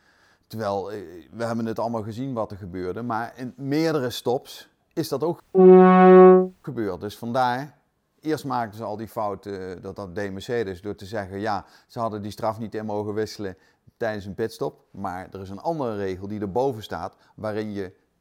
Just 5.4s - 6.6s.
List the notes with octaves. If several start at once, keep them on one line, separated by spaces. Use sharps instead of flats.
F#3 F#4